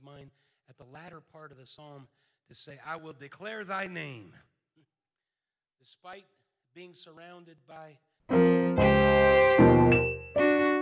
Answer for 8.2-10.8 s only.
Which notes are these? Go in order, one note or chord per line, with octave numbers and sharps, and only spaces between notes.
F3 C4 A#4
C#2 G4 C5
D#2 B2 F3
E7
D4 F#4 D5